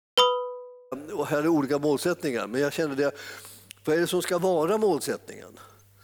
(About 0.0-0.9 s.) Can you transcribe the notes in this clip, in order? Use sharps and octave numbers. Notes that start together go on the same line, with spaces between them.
B4 B5 D#6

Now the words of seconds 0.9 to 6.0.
och här är olika målsättningar. Men jag kände det, vad är det som ska vara målsättningen?